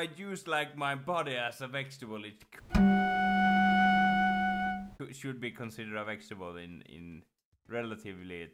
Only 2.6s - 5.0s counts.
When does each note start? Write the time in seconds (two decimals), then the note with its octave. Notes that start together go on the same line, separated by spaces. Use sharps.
2.75 G3 F#5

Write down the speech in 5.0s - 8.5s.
should be considered a vegetable in in relatively